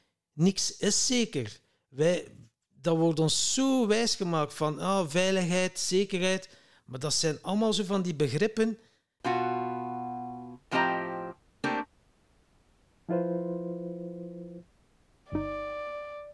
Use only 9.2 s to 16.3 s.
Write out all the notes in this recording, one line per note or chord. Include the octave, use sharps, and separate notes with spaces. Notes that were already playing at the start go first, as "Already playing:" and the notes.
B2 F4 F#4
A2 F3 C4 G4 D#5 A#5
A3 A#3 C4 D4 G4
F3 E4 F4 B4 C5
G1 D#4 D5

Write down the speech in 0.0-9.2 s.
niks is zeker. Wij, dat wordt ons zo wijs gemaakt van ah, veiligheid, zekerheid. Maar dat zijn allemaal zo van die begrippen.